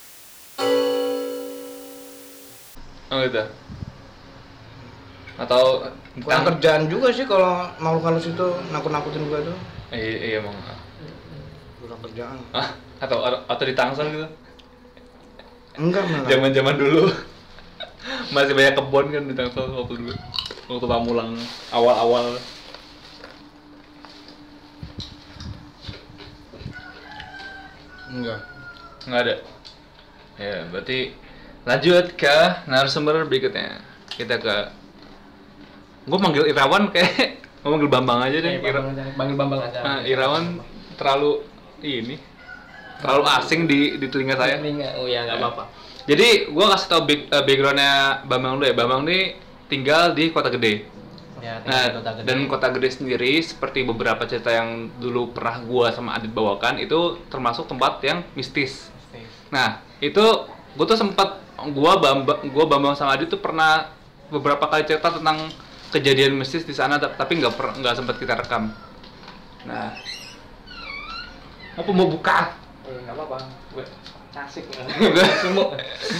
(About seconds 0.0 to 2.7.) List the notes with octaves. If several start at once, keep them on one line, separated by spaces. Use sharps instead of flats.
C#4 G4 A4 B4 D5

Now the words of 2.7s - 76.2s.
Oh gitu. Atau kurang kerjaan juga sih kalau makhluk halus itu nakut-nakutin gua tuh Iya, iya emang. kurang kerjaan Ah, atau atau di Tangsel gitu. enggak malah Zaman-zaman dulu masih banyak kebun kan di Tangsel waktu dulu. Waktu Pamulang awal-awal. enggak Nggak ada. Ya, berarti lanjut ke narasumber berikutnya. Kita ke Gue manggil Irawan kayak gue manggil Bambang aja deh. Iya, Bambang aja. Panggil Bambang aja. Nah, Irawan terlalu ini terlalu asing di di telinga saya. Telinga. Oh ya nggak apa-apa. Jadi gua kasih tau back- eh, backgroundnya Bambang dulu ya. Bambang nih tinggal di kota gede. Ya, Nah, di kota gede. dan kota gede sendiri seperti beberapa cerita yang dulu pernah gua sama Adit bawakan itu termasuk tempat yang mistis. Nah, itu gua tuh sempat gua Bambang gua Bambang sama Adit tuh pernah beberapa kali cerita tentang kejadian mistis di sana ta- tapi nggak nggak sempat kita rekam. Nah, apa mau buka? Eh, apa-apa. Gue asik. Semua.